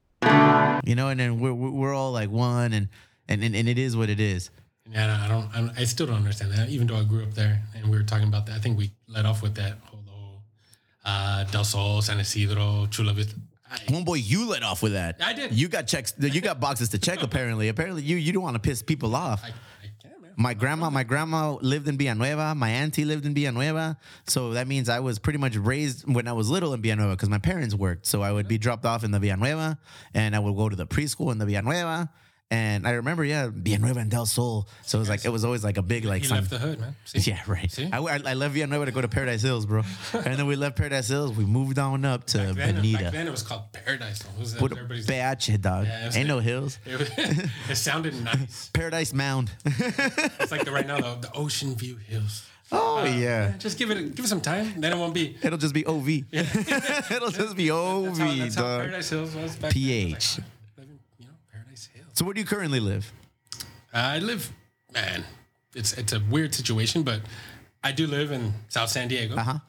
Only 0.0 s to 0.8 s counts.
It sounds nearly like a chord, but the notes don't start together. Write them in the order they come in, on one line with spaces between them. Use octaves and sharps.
B2 A3 D3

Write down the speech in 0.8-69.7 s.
You know, and then we're we're we're all like one, and and and, and it is what it is. Yeah, I don't, I don't. I still don't understand that. Even though I grew up there, and we were talking about that. I think we let off with that whole, whole uh, Del Sol, San Isidro, Chula Vista. Homeboy, you let off with that. I did. You got checks. You got boxes to check. Apparently, apparently, you you don't want to piss people off. I, I can't, man. My grandma, my grandma lived in Villanueva. My auntie lived in Villanueva. So that means I was pretty much raised when I was little in Villanueva because my parents worked. So I would be dropped off in the Villanueva and I would go to the preschool in the Villanueva. And I remember, yeah, Villanueva and Del Sol. So it was like, it was always like a big, like, sign- left the hood, man. See? yeah, right. See? I, I, left Villanueva to go to Paradise Hills, bro. and then we left Paradise Hills. We moved on up to Back then, back then it was called Paradise. It was What a everybody's. PH, dog. Yeah, Ain't no hills. It, was- it sounded nice. Paradise Mound. It's like the right now the, the Ocean View Hills. oh, uh, Yeah, yeah. just give it give it some time. Then it won't be. It'll just be OV. It'll just be OV, That's how, that's how. Paradise Hills was. Back then. I was PH. like, living, you know, Paradise Hills. So where do you currently live? I live, man. It's it's a weird situation, but I do live in South San Diego, Uh-huh.